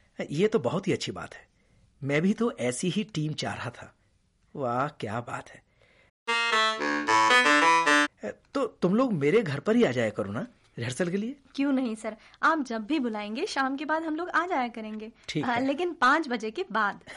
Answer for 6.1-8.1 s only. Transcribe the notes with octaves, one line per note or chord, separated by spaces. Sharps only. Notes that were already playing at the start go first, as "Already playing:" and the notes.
A#3
A3
D2
A2
B3
D3
E3
D3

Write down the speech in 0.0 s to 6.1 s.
ये तो बहुत ही अच्छी बात है। मैं भी तो ऐसी ही टीम चाह रहा था। वाह क्या बात है।